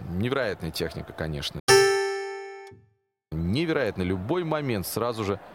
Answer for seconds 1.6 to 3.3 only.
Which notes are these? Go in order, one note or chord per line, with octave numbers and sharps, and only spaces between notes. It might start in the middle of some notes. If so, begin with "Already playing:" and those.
G4 A4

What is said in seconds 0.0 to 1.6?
Невероятная техника, конечно.